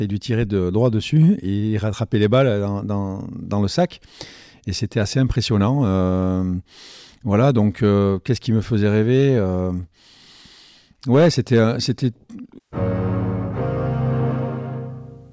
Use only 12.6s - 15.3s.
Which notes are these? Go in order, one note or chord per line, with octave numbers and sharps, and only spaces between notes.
A1 F#2 A2 D#3 F#3
C2 G#2 C3 D#3 A#3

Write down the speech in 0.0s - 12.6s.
et il lui tirait de droit dessus et il rattrapait les balles dans le sac. Et c'était assez impressionnant. Voilà, donc euh, qu'est-ce qui me faisait rêver euh, Ouais, c'était c'était